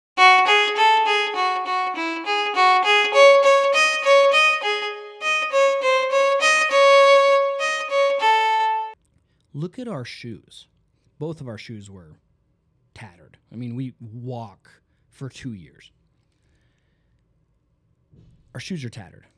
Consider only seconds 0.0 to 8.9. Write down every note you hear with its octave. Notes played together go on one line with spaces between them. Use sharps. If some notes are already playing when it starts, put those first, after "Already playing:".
F#4
G#4
A4
G#4
F#4
F#4
E4
G#4
F#4
G#4
C#5
C#5
D#5
C#5
D#5
G#4
D#5
C#5
C5
C#5
D#5
C#5
D#5
C#5
A4